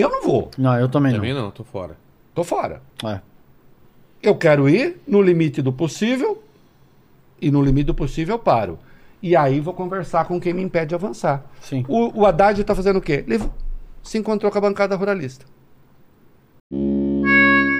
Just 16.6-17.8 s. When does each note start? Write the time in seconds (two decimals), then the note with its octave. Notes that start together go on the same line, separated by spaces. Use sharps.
16.72 C#2
17.25 C#5